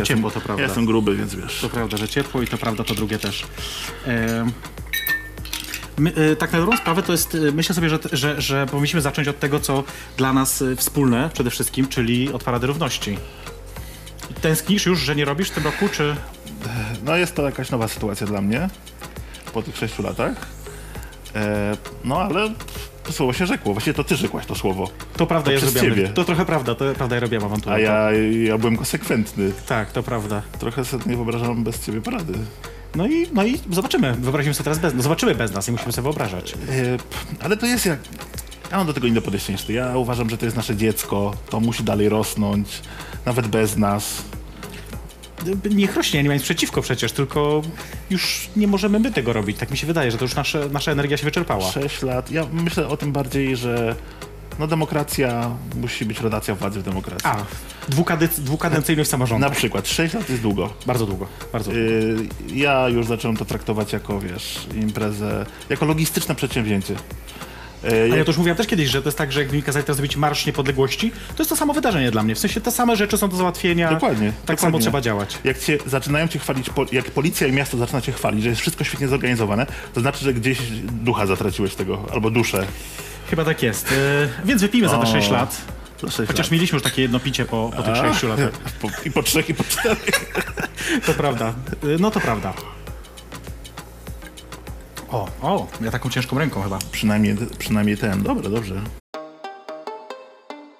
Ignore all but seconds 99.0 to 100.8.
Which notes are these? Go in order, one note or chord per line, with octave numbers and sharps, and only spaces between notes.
D#3
G4
D#3
A4
C5
D4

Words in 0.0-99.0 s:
no ciepło, to prawda. Ja jestem gruby, więc wiesz. To prawda, że ciepło i to prawda, to drugie też. Em, My, y, tak na dobrą sprawę to jest, y, myślę sobie, że, że, że powinniśmy zacząć od tego, co dla nas y, wspólne przede wszystkim, czyli od Parady Równości. Tęsknisz już, że nie robisz w tym roku, czy... No jest to jakaś nowa sytuacja dla mnie po tych sześciu latach. E, no ale to słowo się rzekło. Właściwie to ty rzekłaś to słowo. To prawda, To ja przez ciebie. To trochę prawda, to prawda, ja robiłem awanturę. A ja, ja byłem konsekwentny. Tak, to prawda. Trochę sobie nie wyobrażam bez ciebie parady. No i, no i zobaczymy. Wyobrazimy sobie teraz bez no zobaczymy bez nas i musimy sobie wyobrażać. E, ale to jest jak... Ja mam do tego inne podejście niż ty. Ja uważam, że to jest nasze dziecko. To musi dalej rosnąć. Nawet bez nas. Niech rośnie, ja nie mam nic przeciwko przecież, tylko już nie możemy my tego robić. Tak mi się wydaje, że to już nasze, nasza energia się wyczerpała. Sześć lat. Ja myślę o tym bardziej, że no demokracja musi być rotacja władzy w demokracji. A, dwukady- dwukadencyjność samorządu. Na przykład 6 lat jest długo. Bardzo długo, bardzo długo. Yy, ja już zacząłem to traktować jako, wiesz, imprezę, jako logistyczne przedsięwzięcie. Yy, Ale ja to już mówiłem też kiedyś, że to jest tak, że jak mi kazali teraz zrobić Marsz Niepodległości, to jest to samo wydarzenie dla mnie. W sensie te same rzeczy są do załatwienia. Dokładnie, Tak dokładnie. samo trzeba działać. Jak cię, zaczynają cię chwalić, jak policja i miasto zaczyna cię chwalić, że jest wszystko świetnie zorganizowane, to znaczy, że gdzieś ducha zatraciłeś tego, albo duszę. Chyba tak jest. E, więc wypijmy za te O, 6 lat. Chociaż lat. mieliśmy już takie jedno picie po, po tych 6 latach. I po trzech, i po czterech. To prawda. E, No to prawda. O, o, ja taką ciężką ręką chyba. Przynajmniej, przynajmniej ten. Dobra, dobrze.